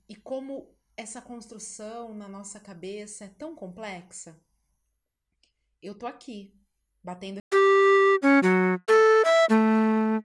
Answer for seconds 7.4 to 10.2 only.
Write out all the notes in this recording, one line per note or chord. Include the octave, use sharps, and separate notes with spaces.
G4
C#4
F#3
A4
E5
A3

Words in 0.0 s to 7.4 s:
E como essa construção na nossa cabeça é tão complexa? Eu tô aqui, batendo